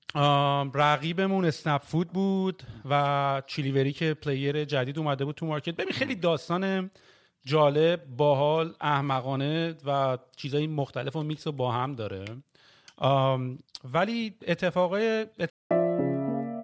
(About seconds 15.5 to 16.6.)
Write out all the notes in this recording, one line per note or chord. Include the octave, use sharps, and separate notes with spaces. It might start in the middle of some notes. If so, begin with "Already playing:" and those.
F3 D5 E5
C#3
A#3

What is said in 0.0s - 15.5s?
رقیبمون اسنپ فود بود و چیلیوری که player جدید اومده بود تو market. ببین خیلی داستان جالب باحال احمقانه و چیزای مختلف و میکس و با هم داره. ولی اتفاق اگه